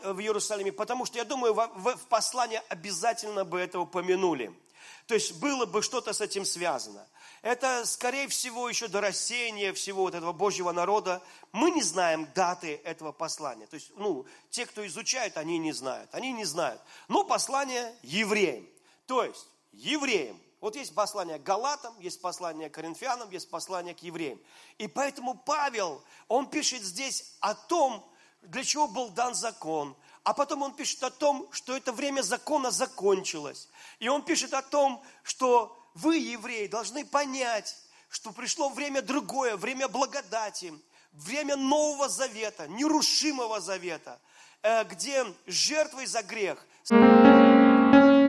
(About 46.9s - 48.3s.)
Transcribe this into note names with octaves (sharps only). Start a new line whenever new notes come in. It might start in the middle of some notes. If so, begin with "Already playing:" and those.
Already playing: G#3 A#3
C4
C#4
C#4